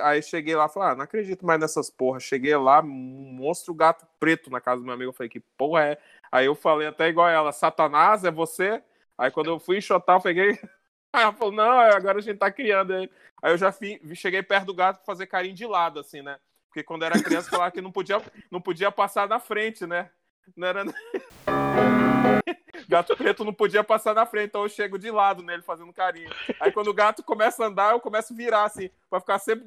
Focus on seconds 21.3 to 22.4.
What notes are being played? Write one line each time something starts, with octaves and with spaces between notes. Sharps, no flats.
C#2 D5
B2 G#3 B3
C#2
G#3 B3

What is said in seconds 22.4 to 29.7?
Gato preto não podia passar na frente, então eu chego de lado nele fazendo carinho. Aí quando o gato começa a andar, eu começo a virar assim, pra ficar sempre